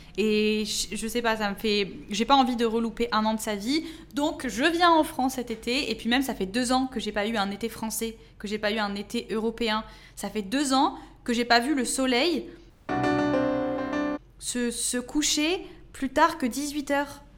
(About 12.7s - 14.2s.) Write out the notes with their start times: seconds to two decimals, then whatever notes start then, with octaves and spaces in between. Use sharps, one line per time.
12.89 C2 B2 D4 F#4
13.03 D4 F#4
13.18 D4
13.33 C4
13.78 C4
13.93 D4